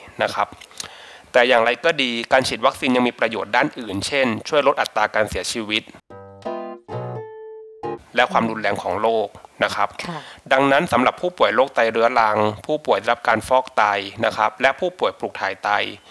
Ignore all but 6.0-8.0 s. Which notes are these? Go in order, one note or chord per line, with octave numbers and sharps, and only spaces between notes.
G2
G#3 B3 F4 E5 G5
B2 F#3 F4 G#4 A4
A4
D2 D3 F4 G4 A#4 G#5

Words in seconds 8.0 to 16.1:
และความรุนแรงของโรคนะครับค่ะดังนั้นสำหรับผู้ป่วยโรคไตเรื้อรังผู้ป่วยได้รับการฟอกไตนะครับ และผู้ป่วยปลูกถ่ายไต